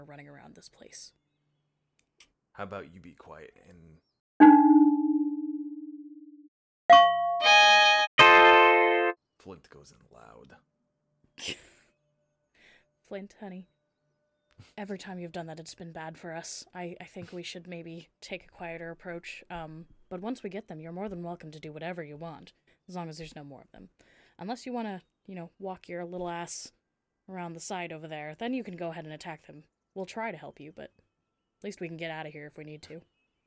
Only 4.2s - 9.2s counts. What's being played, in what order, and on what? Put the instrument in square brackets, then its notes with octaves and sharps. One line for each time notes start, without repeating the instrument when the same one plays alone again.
[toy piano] D4 D#4
F5 C#6
[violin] D#5 G#5
[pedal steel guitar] F4 A4 C5 D#5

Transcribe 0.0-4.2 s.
are running around this place. How about you be quiet and